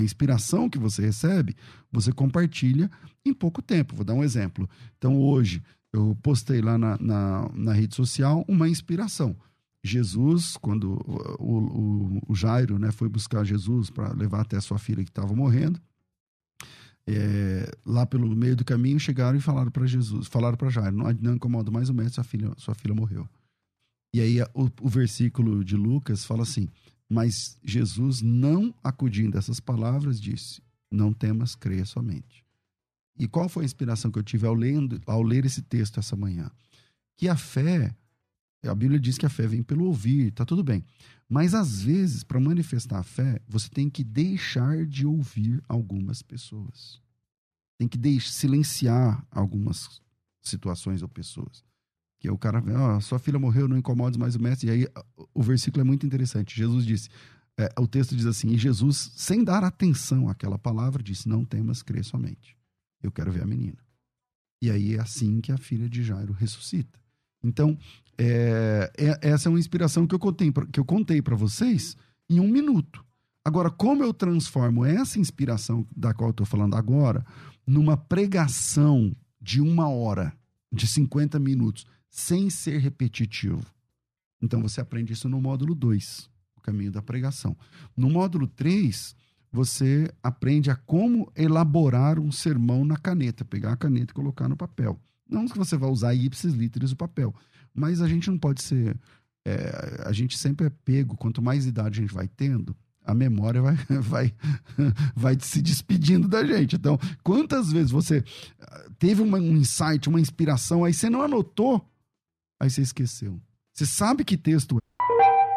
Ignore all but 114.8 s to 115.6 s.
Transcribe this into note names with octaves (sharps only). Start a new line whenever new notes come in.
B5
A#4
G5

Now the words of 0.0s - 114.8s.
inspiração que você recebe, você compartilha em pouco tempo. Vou dar um exemplo. Então, hoje, eu postei lá na, na, na rede social uma inspiração. Jesus, quando o, o, o Jairo né, foi buscar Jesus para levar até a sua filha que estava morrendo, é, lá pelo meio do caminho chegaram e falaram para Jesus, falaram para Jairo, não, não incomoda mais o mestre, sua filha, sua filha morreu. E aí o, o versículo de Lucas fala assim: Mas Jesus, não acudindo a essas palavras, disse: Não temas, creia somente. E qual foi a inspiração que eu tive ao, lendo, ao ler esse texto essa manhã? Que a fé, a Bíblia diz que a fé vem pelo ouvir, tá tudo bem. Mas às vezes, para manifestar a fé, você tem que deixar de ouvir algumas pessoas. Tem que deixar, silenciar algumas situações ou pessoas. Que o cara, ó, sua filha morreu, não incomodes mais o mestre. E aí o versículo é muito interessante. Jesus disse, é, o texto diz assim, e Jesus, sem dar atenção àquela palavra, disse, não temas, crê somente. Eu quero ver a menina. E aí é assim que a filha de Jairo ressuscita. Então, é, é, essa é uma inspiração que eu contei, que eu contei para vocês em um minuto. Agora, como eu transformo essa inspiração da qual eu estou falando agora numa pregação de uma hora, de 50 minutos, sem ser repetitivo. Então você aprende isso no módulo 2, o caminho da pregação. No módulo 3, você aprende a como elaborar um sermão na caneta, pegar a caneta e colocar no papel. Não que você vai usar ipsis literis o papel, mas a gente não pode ser. É, a gente sempre é pego, quanto mais idade a gente vai tendo, a memória vai, vai, vai se despedindo da gente. Então, quantas vezes você teve uma, um insight, uma inspiração, aí você não anotou, aí você esqueceu. Você sabe que texto